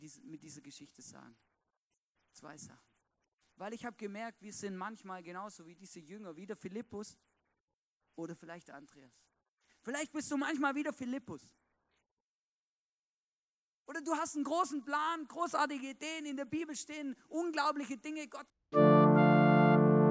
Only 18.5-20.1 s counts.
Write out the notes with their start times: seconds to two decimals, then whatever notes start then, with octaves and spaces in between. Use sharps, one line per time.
18.74 D3 F3 A3 D4 D5
19.16 F5